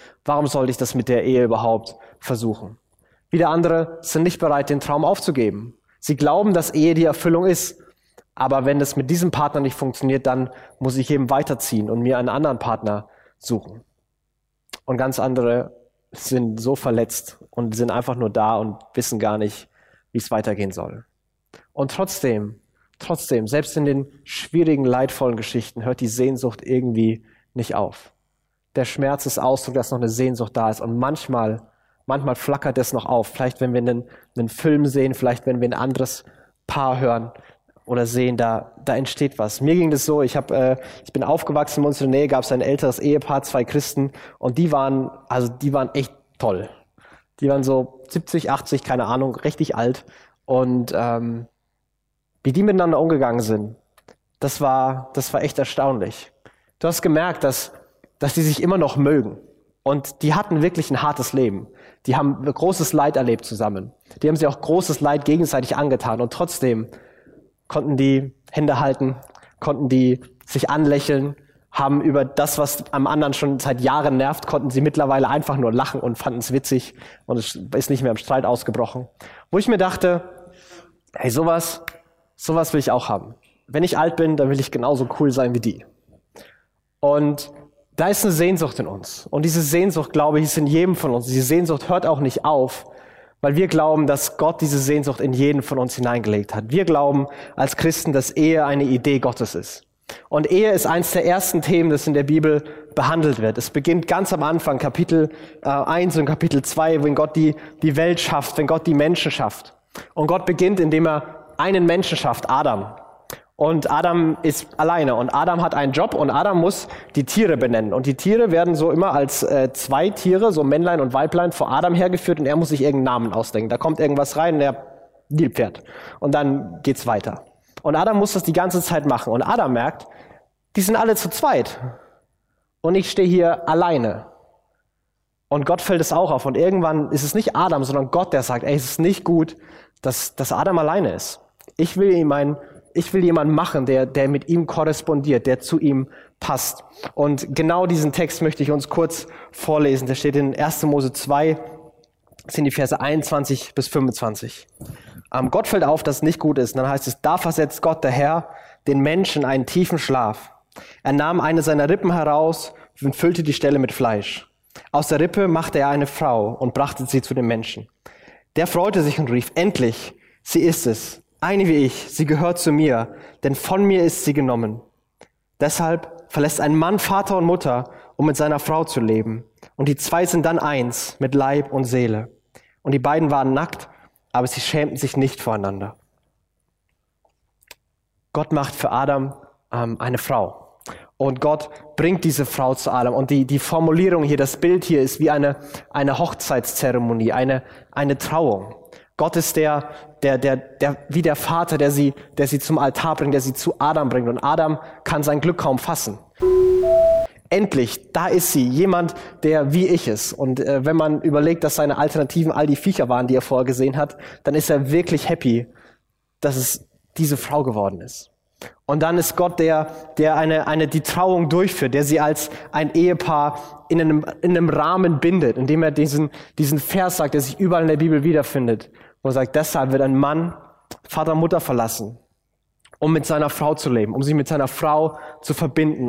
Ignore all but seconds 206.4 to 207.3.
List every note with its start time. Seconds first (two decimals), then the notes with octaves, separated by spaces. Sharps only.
206.42 F#4
206.83 E5